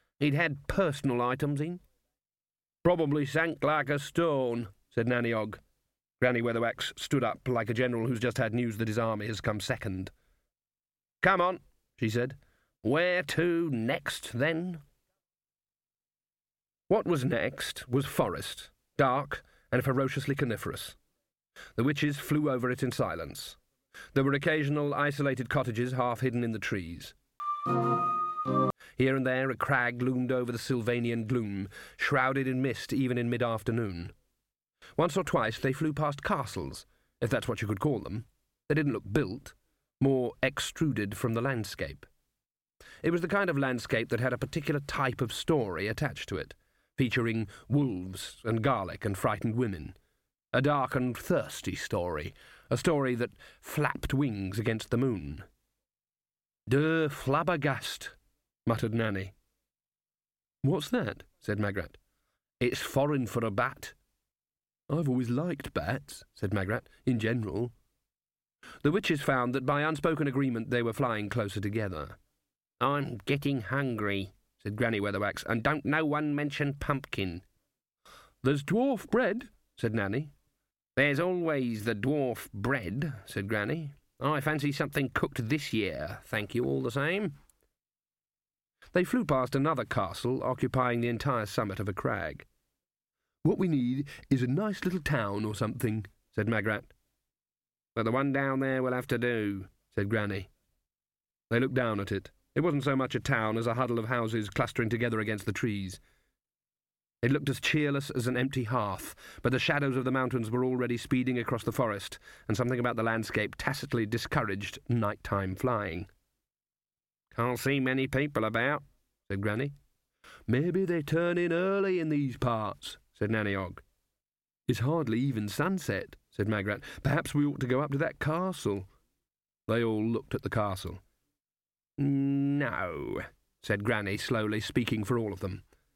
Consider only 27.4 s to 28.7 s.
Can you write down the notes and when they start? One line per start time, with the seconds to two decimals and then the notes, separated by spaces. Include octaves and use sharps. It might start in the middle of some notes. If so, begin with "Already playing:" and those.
Already playing: D6
27.65 C3 F3 A#3 F4 D#6
27.82 D#6
28.45 C3 G3 C4 D#4 D6